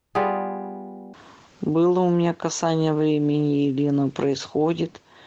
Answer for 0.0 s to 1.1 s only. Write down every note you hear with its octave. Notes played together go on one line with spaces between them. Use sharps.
G3 B3 F4 G#4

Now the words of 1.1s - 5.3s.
Было у меня касание времени, или оно происходит,